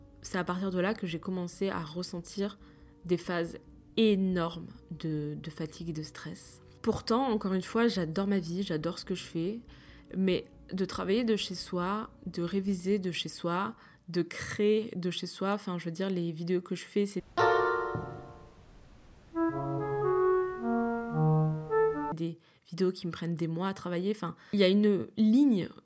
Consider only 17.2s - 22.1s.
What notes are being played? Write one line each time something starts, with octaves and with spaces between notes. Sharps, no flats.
F4 F#4 A4 A#4 D5
E4
C#3
G#4
F#4
A#3
D#3
A4
D4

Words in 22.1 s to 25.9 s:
des vidéos qui me prennent des mois à travailler, enfin il y a une ligne